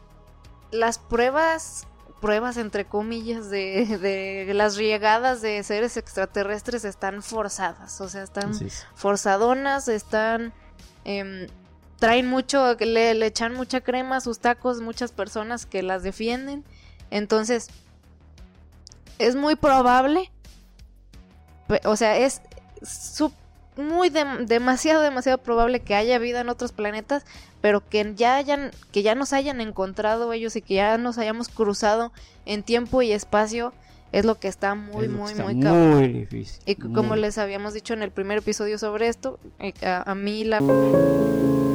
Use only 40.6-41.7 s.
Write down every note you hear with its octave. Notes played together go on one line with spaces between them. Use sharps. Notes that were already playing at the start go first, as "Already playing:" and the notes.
Already playing: C#3
A3 C5
E2 C#5
A3
C#3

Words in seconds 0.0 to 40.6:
las pruebas, pruebas entre comillas, de, de las llegadas de seres extraterrestres están forzadas. O sea, están forzadonas, están... Em, traen mucho, le, le echan mucha crema a sus tacos, muchas personas que las defienden. Entonces, es muy probable, o sea, es muy demasiado, demasiado probable que haya vida en otros planetas, pero que ya hayan, que ya nos hayan encontrado ellos y que ya nos hayamos cruzado en tiempo y espacio, es lo que está muy, muy, muy Muy difícil. Y como les habíamos dicho en el primer episodio sobre esto, eh, a, mí la